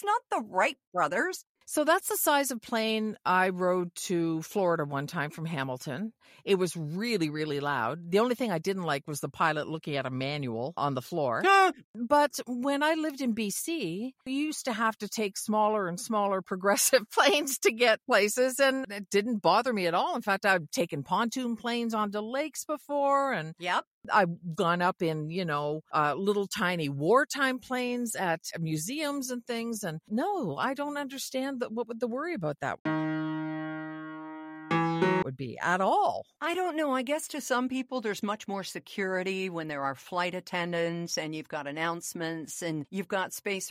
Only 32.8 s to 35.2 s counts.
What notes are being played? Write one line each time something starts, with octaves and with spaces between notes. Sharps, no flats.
D#3
E3
F#3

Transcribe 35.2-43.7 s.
would be at all. I don't know. I guess to some people, there's much more security when there are flight attendants and you've got announcements and you've got space